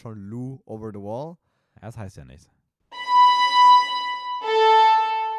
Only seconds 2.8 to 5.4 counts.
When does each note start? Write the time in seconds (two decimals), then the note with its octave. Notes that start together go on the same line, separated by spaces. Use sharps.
2.94 B5
4.44 A4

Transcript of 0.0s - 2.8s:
schon Lou Over the Wall, Ja, das heißt ja nichts.